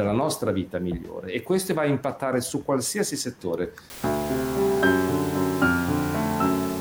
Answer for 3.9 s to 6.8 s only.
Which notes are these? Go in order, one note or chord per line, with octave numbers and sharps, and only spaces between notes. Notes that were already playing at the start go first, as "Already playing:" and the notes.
D2
C3
G3
F#2 G6
D3
F#2
F2 F6
D3
A3
F#2 E6